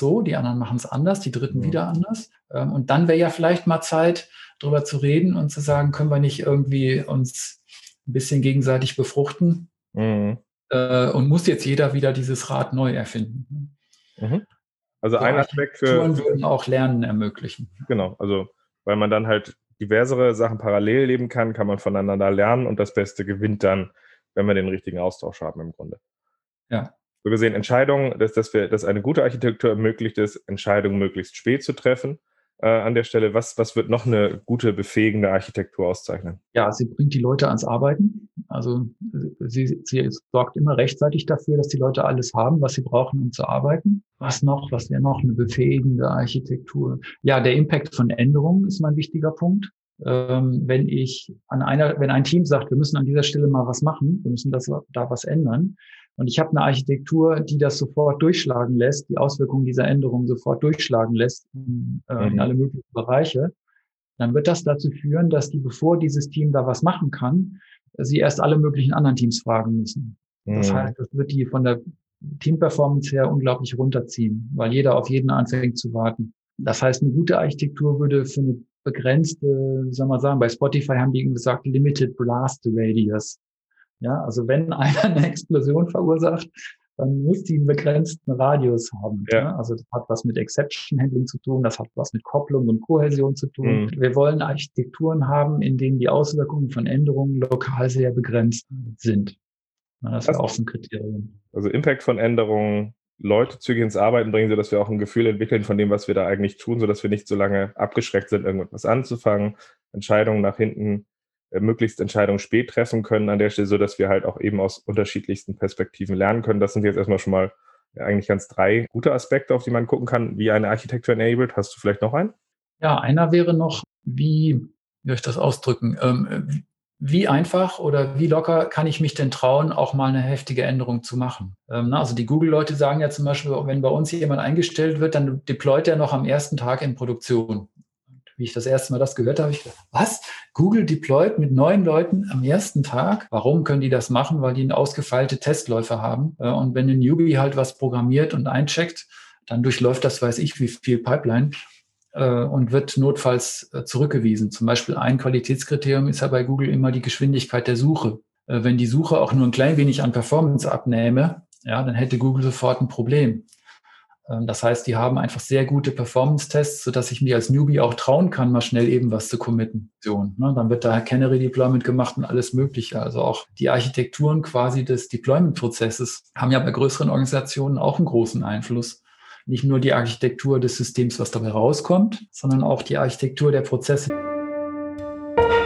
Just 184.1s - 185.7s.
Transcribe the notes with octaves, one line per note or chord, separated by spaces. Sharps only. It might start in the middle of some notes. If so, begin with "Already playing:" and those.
Already playing: D4
A#4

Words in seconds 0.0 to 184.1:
so, die anderen machen es anders, die dritten mhm. wieder anders. Ähm, und dann wäre ja vielleicht mal Zeit, darüber zu reden und zu sagen, können wir nicht irgendwie uns ein bisschen gegenseitig befruchten? Mhm. Äh, und muss jetzt jeder wieder dieses Rad neu erfinden. Mhm. Also ja, ein Aspekt für. Touren würden auch Lernen ermöglichen. Genau, also weil man dann halt diversere Sachen parallel leben kann, kann man voneinander lernen und das Beste gewinnt dann, wenn wir den richtigen Austausch haben im Grunde. Ja. So gesehen Entscheidungen, dass, dass, wir, dass eine gute Architektur ermöglicht ist, Entscheidungen möglichst spät zu treffen äh, an der Stelle. Was, was wird noch eine gute, befähigende Architektur auszeichnen? Ja, sie bringt die Leute ans Arbeiten. Also sie, sie sorgt immer rechtzeitig dafür, dass die Leute alles haben, was sie brauchen, um zu arbeiten. Was noch? Was wäre noch eine befähigende Architektur? Ja, der Impact von Änderungen ist mein wichtiger Punkt. Ähm, wenn ich an einer, wenn ein Team sagt, wir müssen an dieser Stelle mal was machen, wir müssen das, da was ändern, und ich habe eine Architektur, die das sofort durchschlagen lässt, die Auswirkungen dieser Änderung sofort durchschlagen lässt in, äh, in mhm. alle möglichen Bereiche. Dann wird das dazu führen, dass die, bevor dieses Team da was machen kann, sie erst alle möglichen anderen Teams fragen müssen. Das mhm. heißt, das wird die von der Teamperformance her unglaublich runterziehen, weil jeder auf jeden anfängt zu warten. Das heißt, eine gute Architektur würde für eine begrenzte, wie soll man sagen, bei Spotify haben die gesagt, Limited Blast Radius. Ja, also wenn einer eine Explosion verursacht, dann muss die einen begrenzten Radius haben. Ja. ja. Also das hat was mit Exception Handling zu tun, das hat was mit Kopplung und Kohäsion zu tun. Mhm. Wir wollen Architekturen haben, in denen die Auswirkungen von Änderungen lokal sehr begrenzt sind. Ja, das ist auch so ein Kriterium. Also Impact von Änderungen, Leute zügig ins Arbeiten bringen, sodass wir auch ein Gefühl entwickeln von dem, was wir da eigentlich tun, sodass wir nicht so lange abgeschreckt sind, irgendwas anzufangen, Entscheidungen nach hinten möglichst Entscheidungen spät treffen können an der Stelle, so dass wir halt auch eben aus unterschiedlichsten Perspektiven lernen können. Das sind jetzt erstmal schon mal eigentlich ganz drei gute Aspekte, auf die man gucken kann, wie eine Architektur enabled. Hast du vielleicht noch einen? Ja, einer wäre noch, wie, wie soll ich das ausdrücken? Ähm, wie einfach oder wie locker kann ich mich denn trauen, auch mal eine heftige Änderung zu machen? Ähm, also die Google-Leute sagen ja zum Beispiel, wenn bei uns jemand eingestellt wird, dann deployt er noch am ersten Tag in Produktion wie ich das erste Mal das gehört habe, ich gedacht, was? Google deployt mit neun Leuten am ersten Tag? Warum können die das machen? Weil die eine ausgefeilte Testläufe haben. Äh, und wenn ein Newbie halt was programmiert und eincheckt, dann durchläuft das, weiß ich, wie viel Pipeline äh, und wird notfalls äh, zurückgewiesen. Zum Beispiel ein Qualitätskriterium ist ja bei Google immer die Geschwindigkeit der Suche. Wenn die Suche auch nur ein klein wenig an Performance abnähme, ja, dann hätte Google sofort ein Problem. Ähm, das heißt, die haben einfach sehr gute Performance-Tests, sodass ich mir als Newbie auch trauen kann, mal schnell eben was zu committen. Ne, dann wird da Canary Deployment gemacht und alles Mögliche. Also auch die Architekturen quasi des Deployment-Prozesses haben ja bei größeren Organisationen auch einen großen Einfluss. Nicht nur die Architektur des Systems, was dabei rauskommt, sondern auch die Architektur der Prozesse,